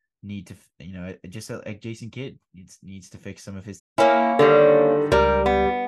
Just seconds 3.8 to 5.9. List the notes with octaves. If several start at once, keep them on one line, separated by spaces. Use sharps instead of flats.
A#3 C#4 E4
D3 D#3 G3 A4
C#2 G3 A#4 D5
B3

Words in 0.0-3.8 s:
need to, you know, just like Jason Kidd needs needs to fix some of his